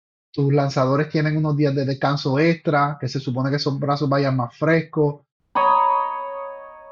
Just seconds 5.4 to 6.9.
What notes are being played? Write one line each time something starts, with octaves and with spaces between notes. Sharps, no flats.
C#5 D#5 A#5 B5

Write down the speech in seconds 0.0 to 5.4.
tus lanzadores tienen unos días de descanso extra, que se supone que esos brazos vayan más frescos,